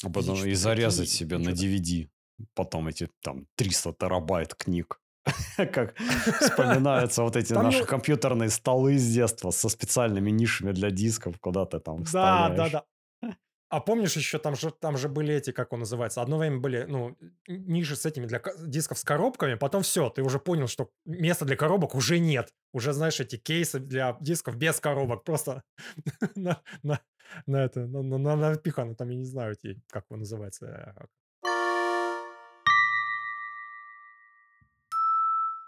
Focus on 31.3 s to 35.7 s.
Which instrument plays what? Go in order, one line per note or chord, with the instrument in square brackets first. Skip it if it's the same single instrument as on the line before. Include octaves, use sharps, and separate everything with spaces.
[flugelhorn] F4 [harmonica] A#4 D5 [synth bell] C#6 A6
[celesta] D6 [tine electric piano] A#6 B6
[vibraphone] E6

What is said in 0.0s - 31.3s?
А потом и зарезать себе на DVD. Потом эти там 300 терабайт книг. Как вспоминаются вот эти наши компьютерные столы с детства со специальными нишами для дисков, куда ты там Да, да, да. А помнишь еще там же, там же были эти, как он называется, одно время были, ну, ниши с этими для дисков с коробками, потом все, ты уже понял, что места для коробок уже нет. Уже, знаешь, эти кейсы для дисков без коробок просто на, на, на это, на, на, на, напиханы, там, я не знаю, эти, как он называется,